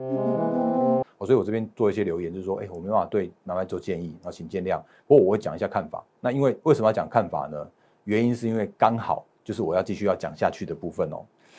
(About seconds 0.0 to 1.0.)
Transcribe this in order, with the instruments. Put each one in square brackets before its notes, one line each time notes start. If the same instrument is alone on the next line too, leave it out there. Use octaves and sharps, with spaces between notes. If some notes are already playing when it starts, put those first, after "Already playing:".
Already playing: [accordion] C3
[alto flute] C#4
[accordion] G#3
[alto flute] A#3
[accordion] E3 [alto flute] A#3
[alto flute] B3 [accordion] C4
[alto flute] A#3
[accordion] C3 [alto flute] B3
[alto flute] A#3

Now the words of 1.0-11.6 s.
哦，所以我这边做一些留言，就是说，哎，我没办法对拿来做建议，然后请见谅。不过我会讲一下看法。那因为为什么要讲看法呢？原因是因为刚好就是我要继续要讲下去的部分哦。